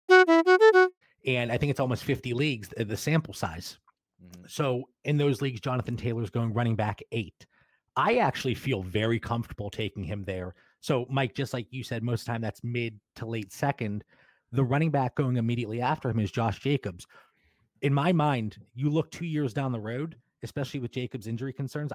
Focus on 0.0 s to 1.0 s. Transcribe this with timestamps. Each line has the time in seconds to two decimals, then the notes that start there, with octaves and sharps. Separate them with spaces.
0.09 F#4
0.27 E4
0.46 F#4
0.60 A4
0.73 F#4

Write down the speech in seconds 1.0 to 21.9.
and I think it's almost 50 leagues the sample size. Mm-hmm. So in those leagues, Jonathan Taylor's going running back eight. I actually feel very comfortable taking him there. So Mike, just like you said, most of the time that's mid to late second. The running back going immediately after him is Josh Jacobs. In my mind, you look two years down the road especially with Jacobs' injury concerns,